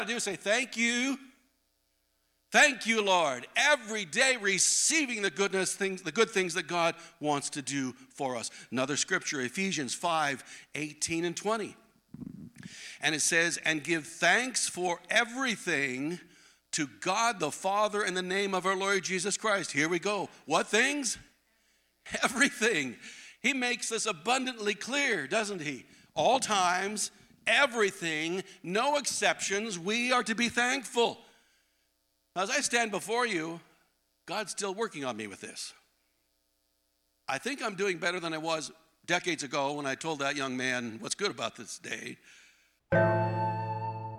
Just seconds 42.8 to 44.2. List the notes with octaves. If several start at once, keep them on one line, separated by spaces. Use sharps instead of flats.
A2 F3 C#5 E5 A5